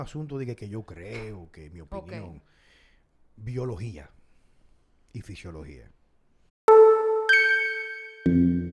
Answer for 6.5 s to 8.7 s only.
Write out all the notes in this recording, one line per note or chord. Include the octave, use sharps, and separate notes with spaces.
A4
G6 C#7
F2